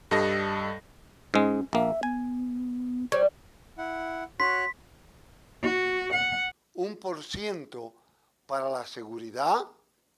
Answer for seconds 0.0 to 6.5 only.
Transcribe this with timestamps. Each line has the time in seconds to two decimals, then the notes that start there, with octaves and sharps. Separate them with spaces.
0.11 G2 G3 A4 D#5 A#6
1.34 G#2 G#3 C#4
1.73 A#1 A#3 E5
2.03 B3 G#5
3.12 G3 C5 C#5
3.78 E4 F#5
4.40 F#4 C#5 C6 F#6 B6
5.63 F#4
6.13 F#5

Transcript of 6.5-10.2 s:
un por ciento para la seguridad,